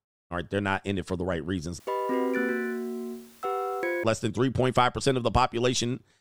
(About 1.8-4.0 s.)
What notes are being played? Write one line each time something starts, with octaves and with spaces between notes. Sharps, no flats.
G4 B4 D#5 B5
C4 F#4 G4 B4
A#3 F#6 A6 D7
A#3 F#4
G4 B4 F#5 E6
F4 C5 G#6 C#7